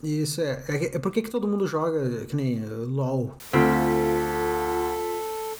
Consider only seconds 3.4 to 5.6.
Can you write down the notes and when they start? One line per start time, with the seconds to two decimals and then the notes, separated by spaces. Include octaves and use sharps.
3.53 D2 C4 F4 A4 B6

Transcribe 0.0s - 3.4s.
Isso, é. É, é porque que todo mundo joga, que nem uh, LOL.